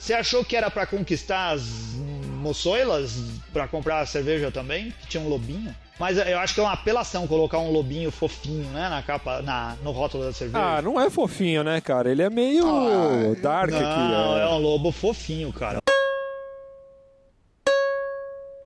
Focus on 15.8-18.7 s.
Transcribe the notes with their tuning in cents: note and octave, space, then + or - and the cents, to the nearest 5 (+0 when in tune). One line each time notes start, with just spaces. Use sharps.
C#5 -30
C#5 -10